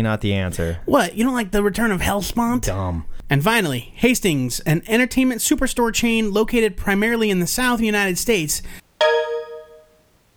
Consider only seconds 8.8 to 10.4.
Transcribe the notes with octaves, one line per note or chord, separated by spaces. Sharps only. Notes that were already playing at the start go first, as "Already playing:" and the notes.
A#4 D#5 G#6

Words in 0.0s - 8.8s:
not the answer. what? You don't like the Return of Helspont? Dumb. And finally, Hastings, an entertainment superstore chain located primarily in the South United States,